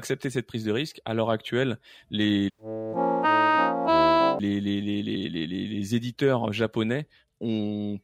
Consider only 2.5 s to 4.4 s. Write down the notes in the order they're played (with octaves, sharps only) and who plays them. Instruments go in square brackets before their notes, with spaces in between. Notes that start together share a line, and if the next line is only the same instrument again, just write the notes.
[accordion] A2
F3 A#3 C#4
[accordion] A2 [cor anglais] D#4
[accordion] F3 A#3 C#4
[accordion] D#2 [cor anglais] E4
[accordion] D3 G3 C4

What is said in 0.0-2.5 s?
accepter cette prise de risque, à l'heure actuelle, les,